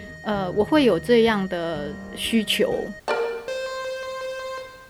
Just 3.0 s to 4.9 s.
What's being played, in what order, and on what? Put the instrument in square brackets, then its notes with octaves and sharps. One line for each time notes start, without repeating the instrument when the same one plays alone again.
[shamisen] A#4 D5 A5
[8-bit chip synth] C5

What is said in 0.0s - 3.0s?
呃，我会有这样的需求。